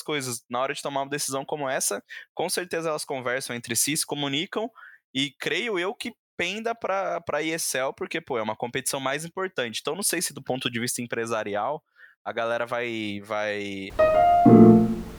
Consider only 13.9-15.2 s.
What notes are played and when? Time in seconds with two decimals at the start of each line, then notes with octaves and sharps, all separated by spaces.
13.99 D#5
14.14 F5
14.46 A#2 F3 A3